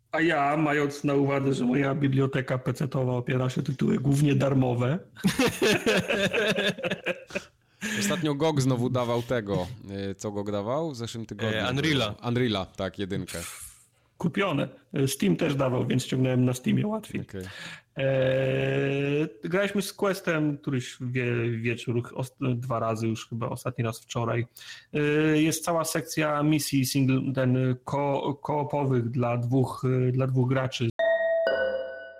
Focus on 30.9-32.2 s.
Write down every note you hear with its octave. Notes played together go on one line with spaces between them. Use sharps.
E5
C5